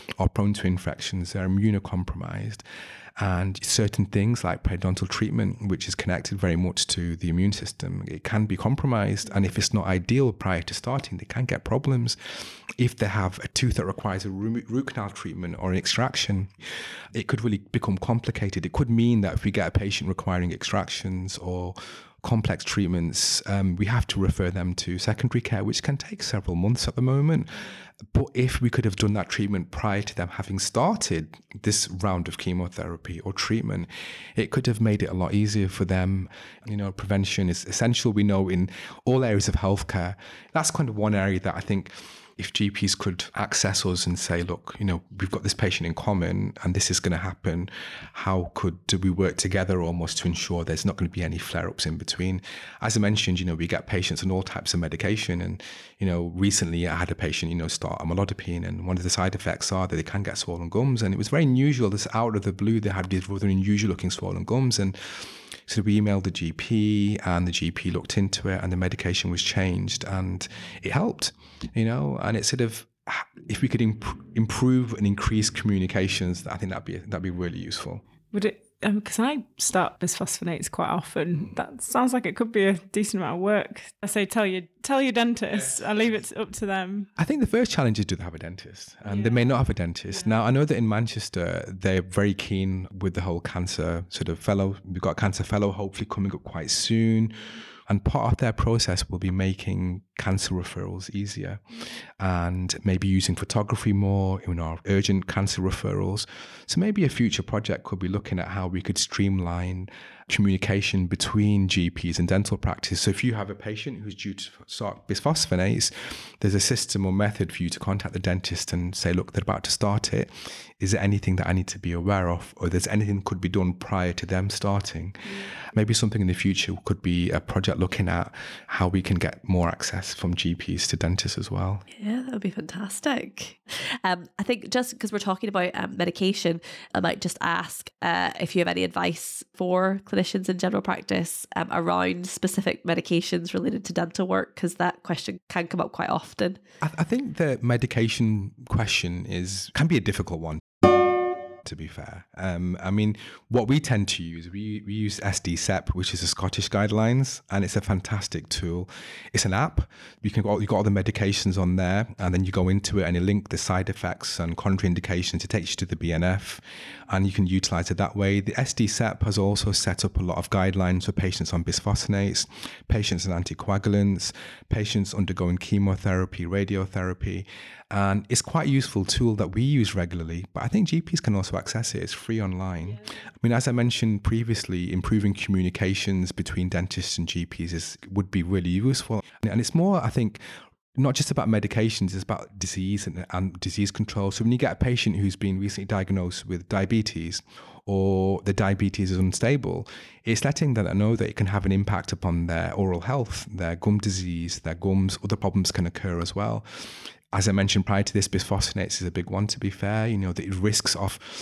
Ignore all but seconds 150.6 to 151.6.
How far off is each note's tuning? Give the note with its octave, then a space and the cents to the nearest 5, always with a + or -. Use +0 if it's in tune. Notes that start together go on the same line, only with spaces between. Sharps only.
F#4 -45 D5 +45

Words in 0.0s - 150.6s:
are prone to infections, they're immunocompromised, and certain things like periodontal treatment, which is connected very much to the immune system, it can be compromised. And if it's not ideal prior to starting, they can get problems. If they have a tooth that requires a root canal treatment or an extraction, it could really become complicated. It could mean that if we get a patient requiring extractions or complex treatments, um, we have to refer them to secondary care, which can take several months at the moment. But if we could have done that treatment prior to them having started this round of chemotherapy or treatment, it could have made it a lot easier for them. You know, prevention is essential. We know in all areas of healthcare. That's kind of one area that I think if GPs could access us and say, look, you know, we've got this patient in common and this is going to happen, how could do we work together almost to ensure there's not going to be any flare ups in between? As I mentioned, you know, we get patients on all types of medication. And, you know, recently I had a patient, you know, start amlodipine and one of the side effects are that they can get swollen gums. And it was very unusual. This out of the blue, they had these rather unusual looking swollen gums. And so we emailed the GP and the GP looked into it and the medication was changed and it helped, you know, and it sort of, if we could imp- improve and increase communications, I think that'd be, that'd be really useful. Would it because um, I start bisphosphonates quite often. That sounds like it could be a decent amount of work. I say tell your tell your dentist. I leave it up to them. I think the first challenge is do they have a dentist, and yeah. they may not have a dentist. Yeah. Now I know that in Manchester they're very keen with the whole cancer sort of fellow. We've got a cancer fellow hopefully coming up quite soon. And part of their process will be making cancer referrals easier and maybe using photography more in our urgent cancer referrals. So maybe a future project could be looking at how we could streamline communication between GPs and dental practice. So if you have a patient who's due to start bisphosphonates, there's a system or method for you to contact the dentist and say, look, they're about to start it. Is there anything that I need to be aware of? Or there's anything could be done prior to them starting? Mm. Maybe something in the future could be a project looking at how we can get more access from GPs to dentists as well. Yeah, that would be fantastic. Um, I think just because we're talking about um, medication, I might just ask uh, if you have any advice for clinicians in general practice um, around specific medications related to dental work, because that question can come up quite often. I, I, think the medication question is can be a difficult one.